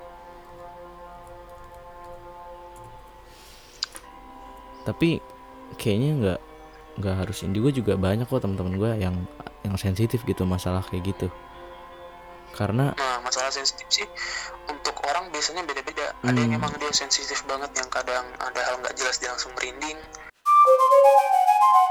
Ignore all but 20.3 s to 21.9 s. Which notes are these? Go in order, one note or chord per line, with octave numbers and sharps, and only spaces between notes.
D6
C5
C6
C#5
G#5
G5
F#5
G#5
C6
F#5